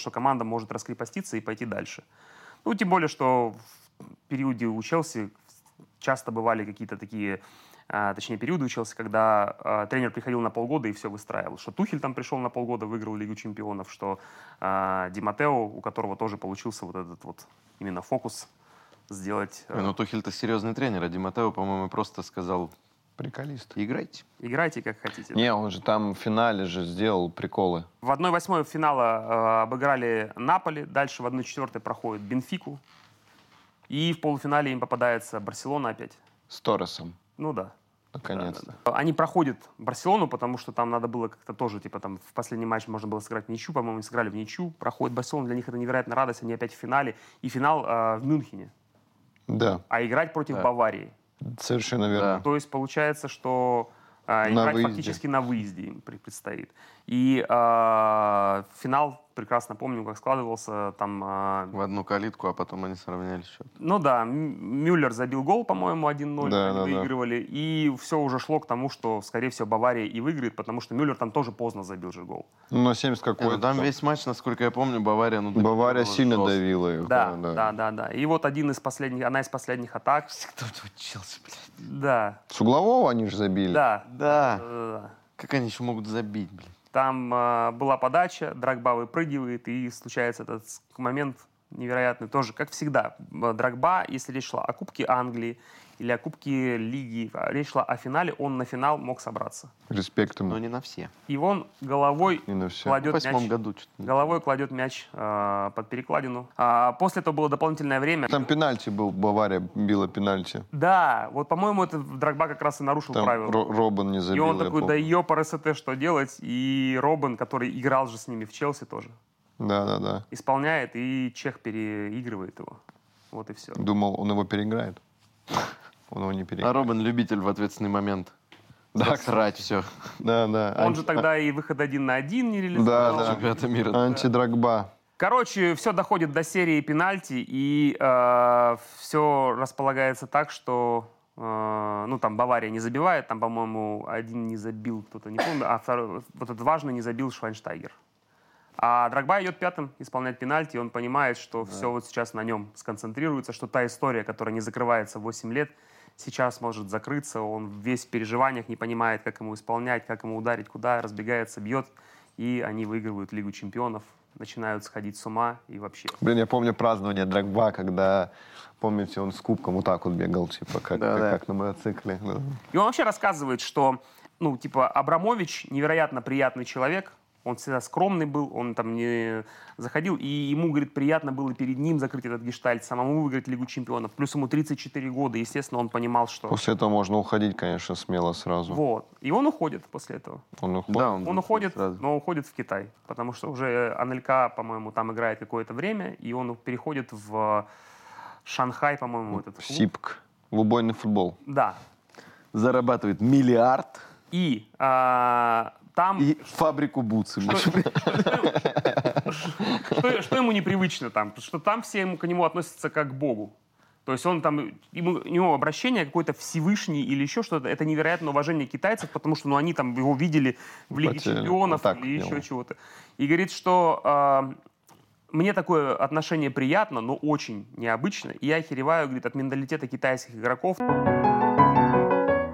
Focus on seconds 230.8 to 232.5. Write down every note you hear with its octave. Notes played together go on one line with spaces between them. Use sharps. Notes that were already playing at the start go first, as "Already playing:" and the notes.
Already playing: B3
C#2 B4
B2 C#5
G#3 G#5
B3 A5
C#2 B5
B2 A5
F#3 B4
C#4 B4
E2 C#5